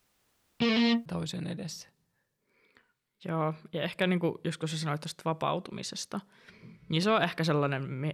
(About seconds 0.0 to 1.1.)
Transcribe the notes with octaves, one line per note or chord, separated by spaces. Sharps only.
A#3
A3
A#3